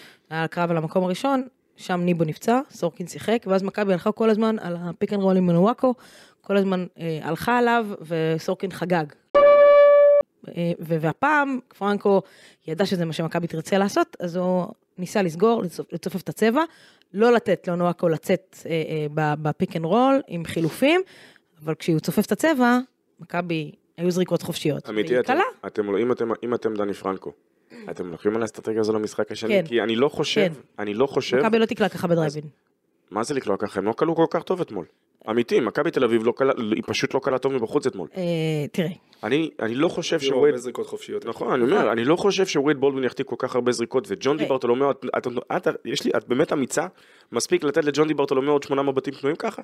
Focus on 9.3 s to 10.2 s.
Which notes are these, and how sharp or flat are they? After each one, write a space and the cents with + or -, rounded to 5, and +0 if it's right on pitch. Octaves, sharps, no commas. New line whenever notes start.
D5 -30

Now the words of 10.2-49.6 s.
אה, והפעם פרנקו ידע שזה מה שמכבי תרצה לעשות, אז הוא ניסה לסגור, לצופ- לצופף את הצבע, לא לתת לאונואקו לצאת אה, אה, ב pick and roll עם חילופים, אבל כשהוא צופף את הצבע, מכבי היו זריקות חופשיות. אמיתי, אתם. אתם, אם אתם, אם אתם דני פרנקו, אתם לוקחים על האסטרטגיה הזו למשחק השני, כן. כי אני לא חושב, כן. אני לא חושב, מכבי לא תקלע ככה ב drive in. מה זה לקלוע ככה, הם לא קלעו כל כך טוב אתמול. אמיתי, מכבי תל אביב לא קלעה, היא פשוט לא קלעה טוב מבחוץ אתמול. אה, תראה, אני, אני לא חושב שווייד, הרבה זריקות חופשיות. נכון, אני אומר, אני לא חושב שווייד בולדווין יחטיא כל כך הרבה זריקות, וג'ון אה. דיברטולומיאו, את, את, את, יש לי, את באמת אמיצה, מספיק לתת לג'ון דיברטולומיאו עוד שמונה מבטים פנויים ככה?